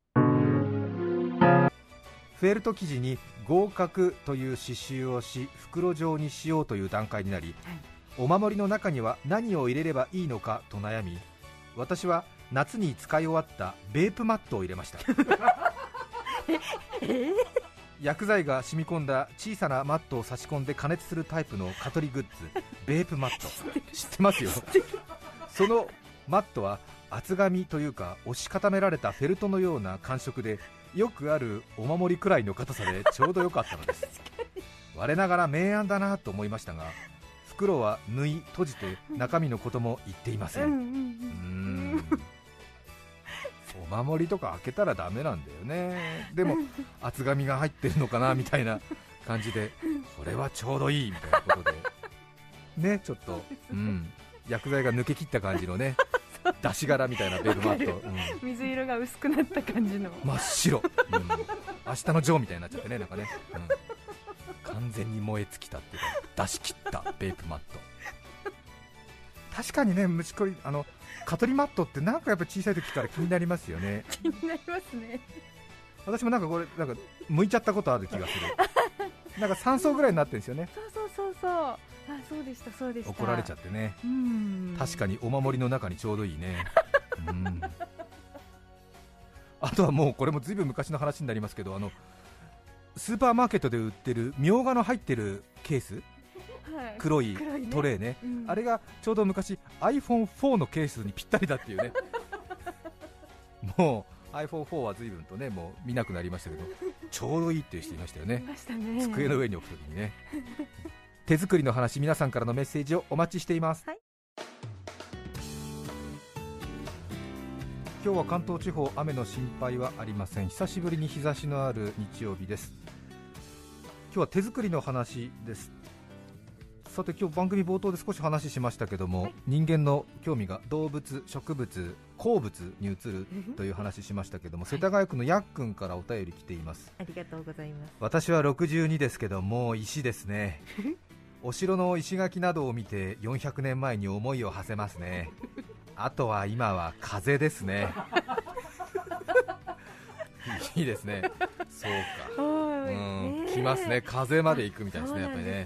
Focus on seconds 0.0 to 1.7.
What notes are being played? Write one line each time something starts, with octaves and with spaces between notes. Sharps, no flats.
G#2 B2 D3 G#3 C#4
F3 B3 F4
C#3 F3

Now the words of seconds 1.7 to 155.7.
フェルト生地に合格という刺繍をし袋状にしようという段階になり、はい。お守りの中には何を入れればいいのかと悩み私は夏に使い終わったベープマットを入れました。薬剤が染み込んだ小さなマットを差し込んで加熱するタイプの蚊取りグッズベープマット。知ってますよ。そのマットは厚紙というか押し固められたフェルトのような感触でよくあるお守りくらいの硬さでちょうど良かったのです。我ながら明暗だなと思いましたが袋は縫い閉じて中身のことも言っていません、うんお守りとか開けたらダメなんだよね。でも厚紙が入ってるのかなみたいな感じでこれはちょうどいいみたいなことで。ねちょっと、うん、薬剤が抜けきった感じのね出し柄みたいなベルマット、うん。水色が薄くなった感じの。真っ白、うん、明日のジョーみたいになっちゃってねなんかね、うん、完全に燃え尽きたっていうか出し切ったベープマット。確かにね虫取りあの蚊取りマットってなんかやっぱ小さい時から気になりますよね。気になりますね。私もなんかこれなんか剥いちゃったことある気がする。なんか3層ぐらいになってるんですよね。そうそうそうそうあそうでしたそうでした。怒られちゃってね。うん。確かにお守りの中にちょうどいいね、うん、あとはもうこれもずいぶん昔の話になりますけどあのスーパーマーケットで売ってるみょうがの入ってるケース？はい。黒いトレーね。うん。あれがちょうど昔 iPhone4 のケースにぴったりだっていうね。もう iPhone4 は随分とねもう見なくなりましたけど ちょうどいいっていう人いましたよいねましたね。机の上に置くときにね手作りの話皆さんからのメッセージをお待ちしています、はい。今日は関東地方雨の心配はありません。久しぶりに日差しのある日曜日です。今日は手作りの話です。さて今日番組冒頭で少し話しましたけども、はい。人間の興味が動物植物鉱物に移るという話しましたけども、世田谷区のやっくんからお便り来ています。ありがとうございます。私は62ですけどもう石ですね お城の石垣などを見て400年前に思いを馳せますね。あとは今は風ですね。いいですね。そうか。うん来ますね。風まで行くみたいですねやっぱりね。